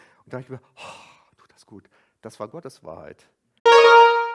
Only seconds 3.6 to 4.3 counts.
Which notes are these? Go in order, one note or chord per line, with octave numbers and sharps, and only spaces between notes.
A#4
C#5
D#5
A#4